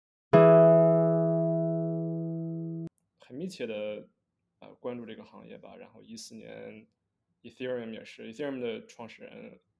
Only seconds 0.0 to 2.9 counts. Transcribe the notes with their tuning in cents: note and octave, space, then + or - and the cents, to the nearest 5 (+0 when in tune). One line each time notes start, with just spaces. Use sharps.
E3 +0 G#4 +0